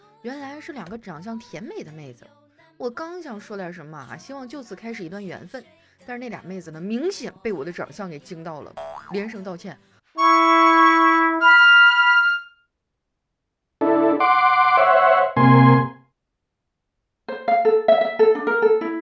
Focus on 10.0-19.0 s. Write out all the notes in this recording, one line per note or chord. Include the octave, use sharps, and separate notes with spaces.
E4 C#6
B5 F6
D4 E4 A4
F#5 C6 D6
C5 C#5 E5 F#5
C3 A#3 G#5 C6
C5
F5
A4
E5
E5
A4
D4
A#4
A4
E4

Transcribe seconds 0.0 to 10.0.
原来是两个长相甜美的妹子。我刚想说点什么啊，希望就此开始一段缘分。但是那俩妹子呢，明显被我的长相给惊到了，连声道歉